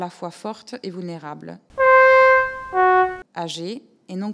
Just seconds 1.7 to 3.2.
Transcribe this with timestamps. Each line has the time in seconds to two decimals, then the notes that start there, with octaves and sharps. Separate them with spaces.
1.80 C5
2.74 F#4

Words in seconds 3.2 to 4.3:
âgée et non